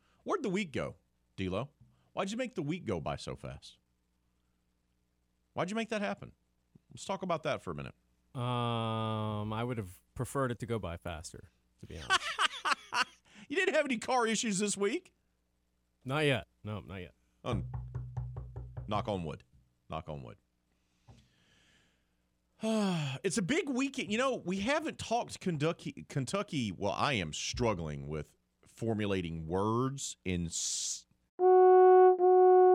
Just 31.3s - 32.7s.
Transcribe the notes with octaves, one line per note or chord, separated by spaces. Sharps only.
F#4
F#4